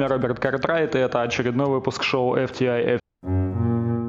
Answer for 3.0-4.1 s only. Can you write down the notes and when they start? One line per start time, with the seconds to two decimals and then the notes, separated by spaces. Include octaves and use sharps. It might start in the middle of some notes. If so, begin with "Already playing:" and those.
3.24 F#2
3.55 A#2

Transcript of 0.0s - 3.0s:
Роберт Картрайт, и это очередной выпуск шоу FTI